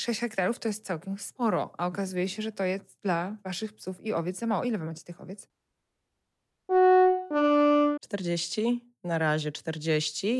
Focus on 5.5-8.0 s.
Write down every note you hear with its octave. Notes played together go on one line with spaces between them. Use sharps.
F#4
D4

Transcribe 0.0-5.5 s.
6 hektarów to jest całkiem sporo, a okazuje się, że to jest dla waszych psów i owiec za mało. Ile wy macie tych owiec?